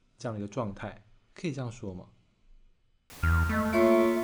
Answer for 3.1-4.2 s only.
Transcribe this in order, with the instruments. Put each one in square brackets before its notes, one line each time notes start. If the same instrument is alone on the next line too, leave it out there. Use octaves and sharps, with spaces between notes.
[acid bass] E2 [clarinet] F6
[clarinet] G#3 [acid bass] A3
[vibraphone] A#3 C#5 C#6 [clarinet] F4 [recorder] E5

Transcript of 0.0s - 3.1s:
这样的一个状态，可以这样说吗？